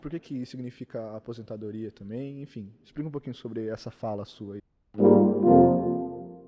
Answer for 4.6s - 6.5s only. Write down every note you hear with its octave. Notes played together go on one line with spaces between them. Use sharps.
G#2 G3 A#3 F4
F2 C3 F3 A#3 F4